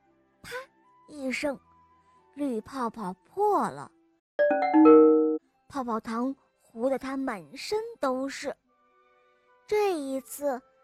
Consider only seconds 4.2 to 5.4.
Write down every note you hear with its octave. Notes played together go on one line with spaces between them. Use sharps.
D5
C#4
F#5
D#4
A#4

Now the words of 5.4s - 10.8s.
泡泡糖糊得它满身都是。这一次，